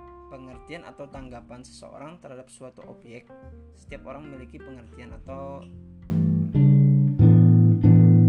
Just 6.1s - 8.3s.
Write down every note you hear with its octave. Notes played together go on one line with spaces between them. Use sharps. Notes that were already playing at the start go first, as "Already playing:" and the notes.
Already playing: G2 E3 A3
C#3 G3 D4
A2 E3 B3 D4
A2 E3 B3 D4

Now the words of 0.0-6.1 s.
pengertian atau tanggapan seseorang terhadap suatu objek. Setiap orang memiliki pengertian atau